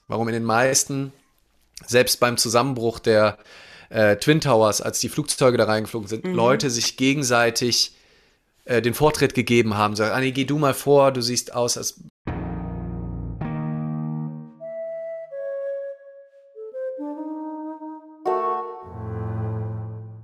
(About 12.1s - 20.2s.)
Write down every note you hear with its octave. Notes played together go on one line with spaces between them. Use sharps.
A#1 F2 D#3
D#3 A#3
E5
C#5
A4
C5
D4
D#4
A3 F#4 A#4
F2 A2